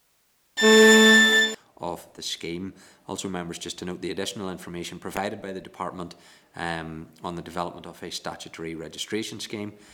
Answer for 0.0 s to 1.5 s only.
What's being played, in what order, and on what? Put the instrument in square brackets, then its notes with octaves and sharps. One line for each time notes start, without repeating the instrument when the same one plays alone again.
[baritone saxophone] A3 [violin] A6